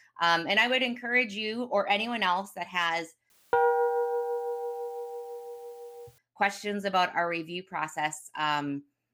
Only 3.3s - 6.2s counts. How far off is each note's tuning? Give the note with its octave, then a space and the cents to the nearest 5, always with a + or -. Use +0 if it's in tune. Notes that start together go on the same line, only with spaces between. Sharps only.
A#4 +40 G5 +5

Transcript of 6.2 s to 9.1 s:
questions about our review process. Um,